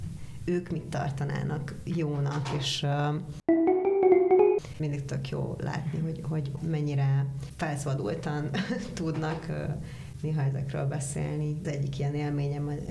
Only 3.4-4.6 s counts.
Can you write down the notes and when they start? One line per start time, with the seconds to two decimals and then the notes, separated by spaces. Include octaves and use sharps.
3.49 E4
3.67 F#4
3.85 G4
4.03 F#4
4.12 F4
4.31 F#4
4.39 G#4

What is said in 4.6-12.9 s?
mindig tök jó látni, hogy, hogy mennyire felszabadultan tudnak uh, néha ezekről beszélni. Az egyik ilyen élményem,